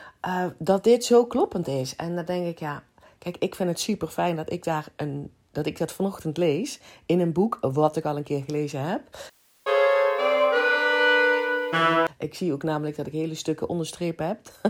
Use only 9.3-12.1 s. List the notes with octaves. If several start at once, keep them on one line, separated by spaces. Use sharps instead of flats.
G#4 A4 C5 C#5 F5
C4 C5 D5
D4 A#4 B4
E3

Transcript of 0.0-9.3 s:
uh, dat dit zo kloppend is. En dan denk ik, ja, kijk, ik vind het super fijn dat ik daar een dat ik dat vanochtend lees in een boek wat ik al een keer gelezen heb.